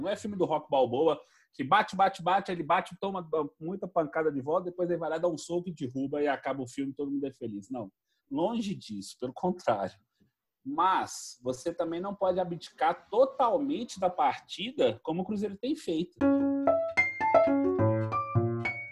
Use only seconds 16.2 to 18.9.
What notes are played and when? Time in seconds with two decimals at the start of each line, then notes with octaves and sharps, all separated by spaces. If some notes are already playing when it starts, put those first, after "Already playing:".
16.21 C#4
16.40 C#4
16.67 E5
16.97 C7
17.21 A5
17.34 E5
17.47 C#4
17.64 F#4
17.79 A2
18.12 D6
18.35 A#2
18.65 C#7